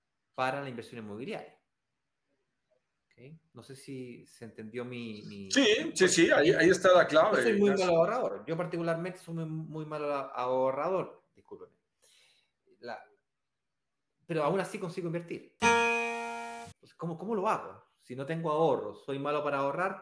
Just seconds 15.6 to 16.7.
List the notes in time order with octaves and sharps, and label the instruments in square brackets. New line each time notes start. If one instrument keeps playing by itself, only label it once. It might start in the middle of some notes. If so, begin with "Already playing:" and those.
[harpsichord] A#3 A#4 G#5 D#6